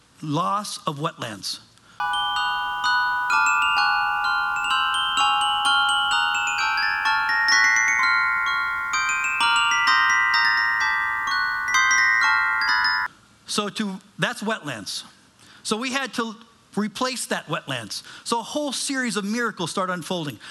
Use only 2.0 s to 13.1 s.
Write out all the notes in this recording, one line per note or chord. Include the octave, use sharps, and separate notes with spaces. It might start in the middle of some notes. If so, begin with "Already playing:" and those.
Already playing: G#5 B5 D6 F#6
G7
B5 D#6 F#6 F7
B5 D#6 F#6
A5 D6 F6 D#7
E7
F7
G#5 C#6 F#6
C6 F6
E7
F7
C6 E6 G6 F#7
G7
G#5 C#6 E6 F7
F#7
G#5 C#6 F6 G7
F#7
A#5 D#6 F#6 F7
E7
D#7
A5 C#6 E6 G6 D7
G#6
A6
A5 C#6 F6 A6
A#6
A#6
C#6 F#6 B6
C7
C7
C#7
C6 F6
C#6 F6
C6 D#6 G6 D7
D#7
E7
A#5 D6 F6 F#7
F7
B6
C6 D#6 G6 A#6
B6
A#5 D#6 G6 A#6
A6
A#6
A5 D6 G6 B6
C#6 F#6
B6
C6 D#6 G6 C7
B6
A#6
A5 C#6 F6
G#6
B5 D#6 F#6 A6
A6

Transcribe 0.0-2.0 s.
loss of wetlands.